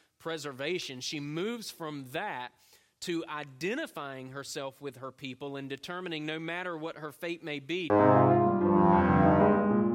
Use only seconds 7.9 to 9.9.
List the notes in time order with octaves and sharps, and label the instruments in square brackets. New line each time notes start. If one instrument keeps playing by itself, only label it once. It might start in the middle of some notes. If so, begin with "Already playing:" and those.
Already playing: [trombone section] G#2
[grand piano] C3
F4
F4
G3
[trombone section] G2 [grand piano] F3
[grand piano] F2
F2
D3
D#4
G#3
G#3
A#2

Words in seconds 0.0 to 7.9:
preservation. She moves from that to identifying herself with her people and determining, no matter what her fate may be,